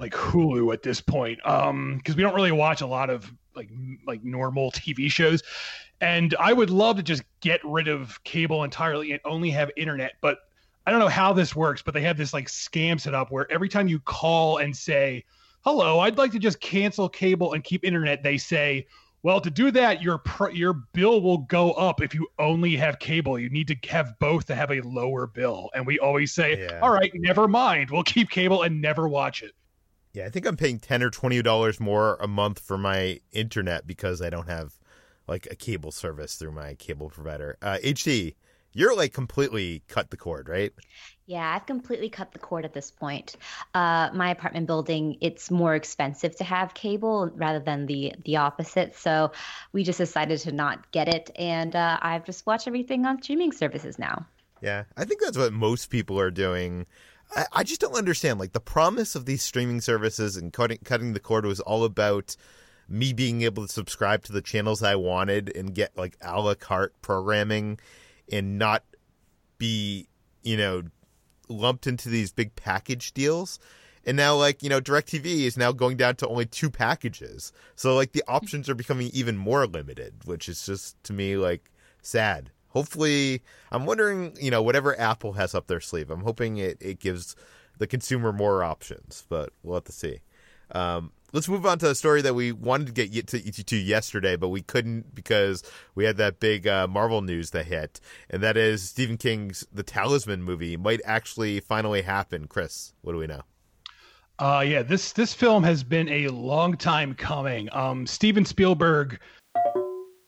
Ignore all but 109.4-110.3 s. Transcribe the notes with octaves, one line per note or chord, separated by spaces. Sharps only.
F5
D5
F#4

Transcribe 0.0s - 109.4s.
like Hulu at this point, um, because we don't really watch a lot of like like normal TV shows. And I would love to just get rid of cable entirely and only have internet, but I don't know how this works, but they have this like scam set up where every time you call and say, "Hello, I'd like to just cancel cable and keep internet," they say, "Well, to do that, your pr- your bill will go up if you only have cable. You need to have both to have a lower bill." And we always say, yeah. "All right, never mind. We'll keep cable and never watch it." Yeah, I think I'm paying ten or twenty dollars more a month for my internet because I don't have like a cable service through my cable provider. Uh, HT, you're like completely cut the cord, right? Yeah, I've completely cut the cord at this point. Uh, my apartment building, it's more expensive to have cable rather than the the opposite. So we just decided to not get it, and uh, I've just watched everything on streaming services now. Yeah, I think that's what most people are doing. I, I just don't understand. Like the promise of these streaming services and cutting cutting the cord was all about me being able to subscribe to the channels I wanted and get like a la carte programming and not be, you know, lumped into these big package deals. And now, like, you know, DirecTV is now going down to only two packages. So, like, the options are becoming even more limited, which is just, to me, like, sad. Hopefully, I'm wondering, you know, whatever Apple has up their sleeve, I'm hoping it, it gives the consumer more options, but we'll have to see. Um, let's move on to a story that we wanted to get to, to yesterday, but we couldn't because we had that big uh, Marvel news that hit, and that is Stephen King's The Talisman movie might actually finally happen. Chris, what do we know? Uh, yeah, this this film has been a long time coming. Um, Steven Spielberg